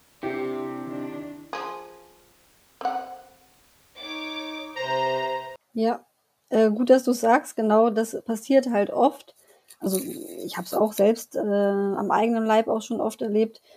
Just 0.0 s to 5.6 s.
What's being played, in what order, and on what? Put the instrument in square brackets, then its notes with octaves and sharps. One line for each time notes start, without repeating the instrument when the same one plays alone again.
[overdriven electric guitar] C3 [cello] D4 [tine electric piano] E4 [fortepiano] G4
[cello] D#3 D4
[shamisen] F3 G#4
C4 F#5
[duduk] D#4 [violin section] C#5 D6
[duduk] C3 [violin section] B4 C5 [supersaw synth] A#5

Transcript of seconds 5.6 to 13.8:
Ja, äh, gut, dass du sagst. Genau, das passiert halt oft also ich habe es auch selbst äh, am eigenen Leib auch schon oft erlebt,